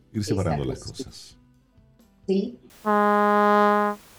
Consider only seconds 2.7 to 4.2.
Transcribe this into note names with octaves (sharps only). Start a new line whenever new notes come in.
G#3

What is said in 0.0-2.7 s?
Ir separando las cosas. ¿Sí?